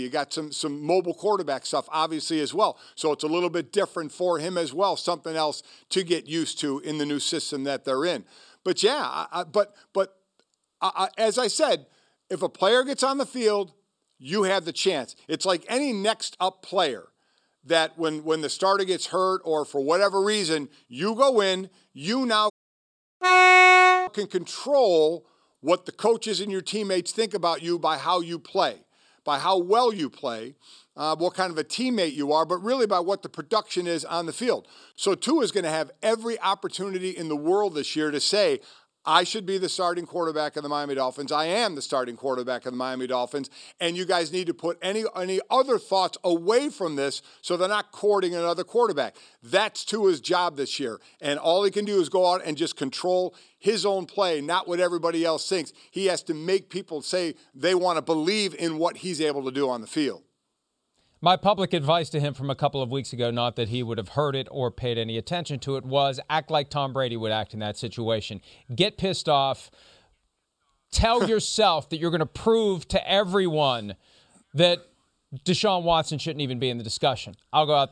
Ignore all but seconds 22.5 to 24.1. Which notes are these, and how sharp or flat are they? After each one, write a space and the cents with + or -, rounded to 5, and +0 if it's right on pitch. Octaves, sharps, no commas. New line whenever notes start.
F#4 -15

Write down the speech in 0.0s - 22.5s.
you got some some mobile quarterback stuff, obviously as well. So it's a little bit different for him as well. Something else to get used to in the new system that they're in. But yeah, I, I, but but I, as I said, if a player gets on the field, you have the chance. It's like any next up player that when, when the starter gets hurt or for whatever reason, you go in, you now